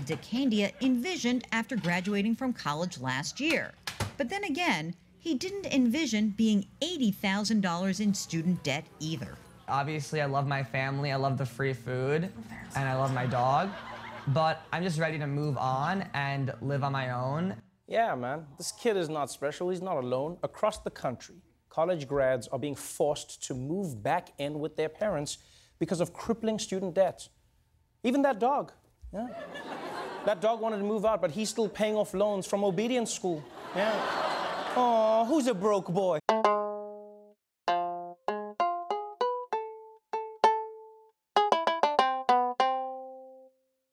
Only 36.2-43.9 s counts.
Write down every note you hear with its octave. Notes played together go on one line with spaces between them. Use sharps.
A3
G#3
F3
G#3
F4
G#4
B4
A4
A4
A4
G#4
E4
E4
D4
C4
B3
C4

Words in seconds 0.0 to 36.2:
DeCandia envisioned after graduating from college last year. But then again, he didn't envision being $80,000 in student debt either. Obviously, I love my family, I love the free food, and I love my dog, but I'm just ready to move on and live on my own. Yeah, man, this kid is not special, he's not alone. Across the country, college grads are being forced to move back in with their parents because of crippling student debt. Even that dog. Yeah. That dog wanted to move out, but he's still paying off loans from obedience school. Yeah. Oh, who's a broke boy?